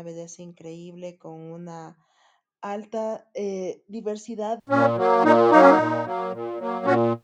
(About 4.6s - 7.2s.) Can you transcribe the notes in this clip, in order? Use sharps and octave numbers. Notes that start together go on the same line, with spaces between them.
A#2 C#4
F#3 A#3
A#2 D#4
F#3 A#3 D#4
C#4
D#4
A#2
F#3 A#3
A#2
F#3 A#3
A#2 C#4 F#4